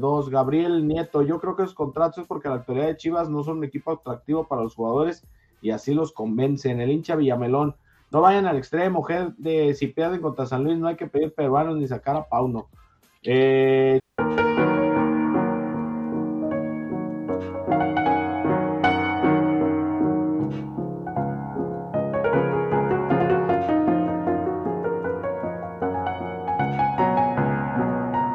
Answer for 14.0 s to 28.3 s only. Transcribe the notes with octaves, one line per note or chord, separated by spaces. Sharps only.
D#2 A#4
A#4
D#3 F#3 B4
C#5
D#2
D#3 F#3
D#2
D#3 F#3
D#5
D#2 C#5
D#3 F#3
F#2 C#5
C#5
D#3 F#3 F5
F#5
F#5
F#2 G#5
D#3 F#3
F#2 F#5
D#3 F#3
F#2
D#3 F#3
C#2
C#3 F3
F#5
C#2 F5
C#3 F3
C#2 D#5
C#5
A#4
C#3 F3 B4
G#4
C#2 G#4
F#4
C#3 F3 F4
F4
F#4
F#2 F4
D#4
F3 F4
D#4
F#2 F4
F#4
F3 G#4
A#4
F#2 B4
C#5
F3 D#5
F5
F#2 F#5
G#5
F#5
F3
G#5
C#2 F#5
G#5
B2 F#3 A#5
G#5
C#2
B2 F#3
A#5